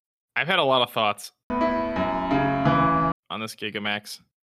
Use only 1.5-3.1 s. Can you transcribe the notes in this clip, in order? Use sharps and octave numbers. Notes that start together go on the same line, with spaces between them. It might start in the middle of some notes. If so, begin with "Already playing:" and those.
Already playing: A2 B3
E4
F#2
C#3
E3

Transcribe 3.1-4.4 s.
on this Gigamax